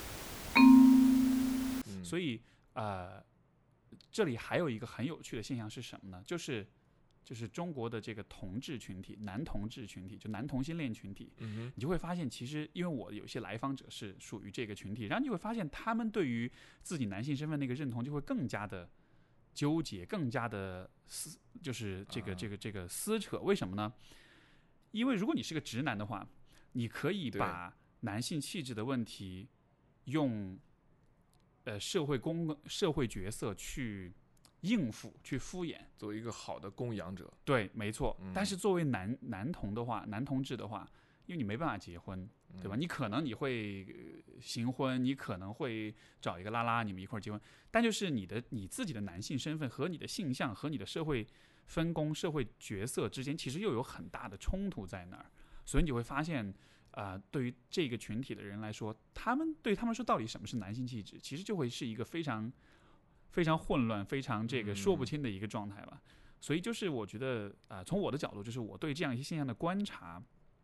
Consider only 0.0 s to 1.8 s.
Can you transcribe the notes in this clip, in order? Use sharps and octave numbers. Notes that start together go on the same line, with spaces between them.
A#3 C4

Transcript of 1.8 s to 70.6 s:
嗯，所以呃，这里还有一个很有趣的现象是什么呢？就是就是中国的这个同志群体、男同志群体，就男同性恋群体，嗯，你就会发现，其实因为我有些来访者是属于这个群体，然后你会发现他们对于自己男性身份那个认同就会更加的纠结，更加的撕，就是这个啊这个这个撕扯。为什么呢？因为如果你是个直男的话，你可以把男性气质的问题用呃社会公社会角色去应付、去敷衍。作为一个好的供养者，对，没错。嗯但是作为男男同的话，男同志的话，因为你没办法结婚，对吧？嗯你可能你会呃行婚，你可能会找一个拉拉，你们一块儿结婚，但就是你的你自己的男性身份和你的性向和你的社会分工、社会角色之间，其实又有很大的冲突在那儿。所以你就会发现，啊、对于这个群体的人来说，他们对他们说到底什么是男性气质，其实就会是一个非常非常混乱、非常这个说不清的一个状态吧。所以就是我觉得，啊、从我的角度，就是我对这样一些现象的观察，